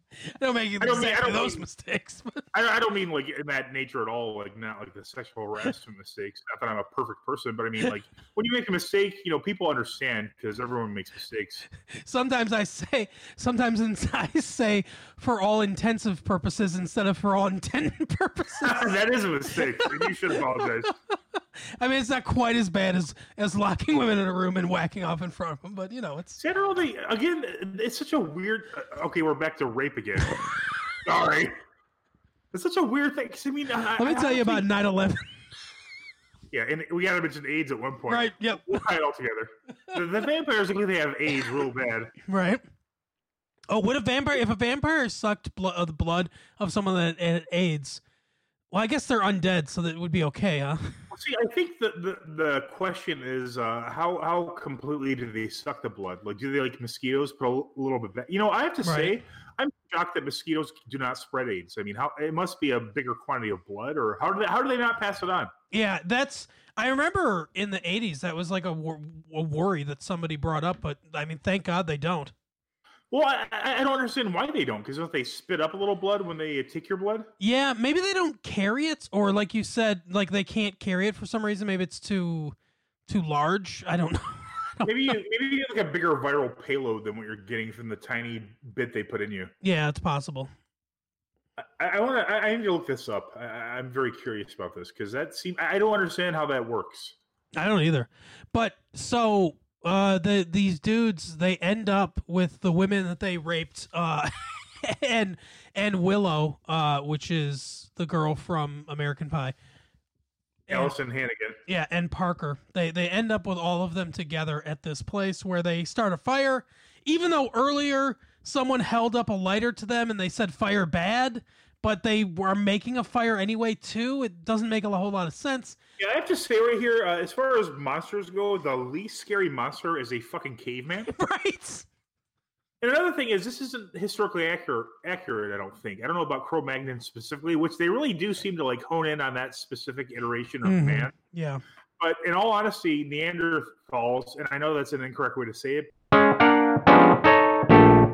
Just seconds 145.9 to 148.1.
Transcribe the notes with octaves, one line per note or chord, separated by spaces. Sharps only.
G#3 C#4 G#4
A#3 D4 D5 F5 F#5
F3 G3 G#3 B3 C#4 D4
D#4 A4 C#5 D#5
A#1 A3 G4 A4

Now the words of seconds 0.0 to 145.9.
don't make I don't mean- I don't those mean- mistakes. I, I don't mean like in that nature at all, like not like the sexual harassment mistakes. Not that I'm a perfect person, but I mean like when you make a mistake, you know, people understand because everyone makes mistakes. sometimes I say, sometimes I say for all intensive purposes instead of for all intended purposes. that is a mistake. You should apologize. I mean, it's not quite as bad as as locking women in a room and whacking off in front of them, but you know, it's See, I don't know. They, again, it's such a weird. uh, Okay, we're back to rape again. Sorry. It's such a weird thing. I mean, I, Let me I tell you about honestly- 9/11. Yeah, and we got to mention AIDS at one point. Right? Yep. We'll tie it all together. The, the vampires look like they have AIDS real bad. Right. Oh, would a vampire? If a vampire sucked blo- uh, the blood of someone that had AIDS, well, I guess they're undead, so that would be okay, huh? Well, see, I think the, the, the question is uh, how how completely do they suck the blood? Like, do they like mosquitoes? But a little bit. Better? You know, I have to Right. say, I'm shocked that mosquitoes do not spread AIDS. I mean, how it must be a bigger quantity of blood, or how do they how do they not pass it on? Yeah, that's. I remember in the '80s that was like a, wor- a worry that somebody brought up, but I mean, thank God they don't. Well, I, I don't understand why they don't. Because don't they spit up a little blood when they take your blood? Yeah, maybe they don't carry it, or like you said, like they can't carry it for some reason. Maybe it's too too large. I don't know. Maybe you, maybe you get like a bigger viral payload than what you're getting from the tiny bit they put in you. yeah, it's possible. I, I want to. I, I need to look this up. I, I'm very curious about this because that seem. I don't understand how that works. I don't either. But so uh the these dudes they end up with the women that they raped uh and and Willow uh which is the girl from American Pie. And- Alyson Hannigan. yeah, and Parker. They they end up with all of them together at this place where they start a fire even though earlier someone held up a lighter to them and they said fire bad, but they were making a fire anyway too. It doesn't make a whole lot of sense. Yeah, I have to say right here, uh, as far as monsters go, the least scary monster is a fucking caveman. Right? and another thing is, this isn't historically accurate. Accurate, I don't think. I don't know about Cro-Magnon specifically, which they really do seem to like hone in on that specific iteration of Mhm. man. Yeah. But in all honesty, Neanderthals, and I know that's an incorrect way to say it,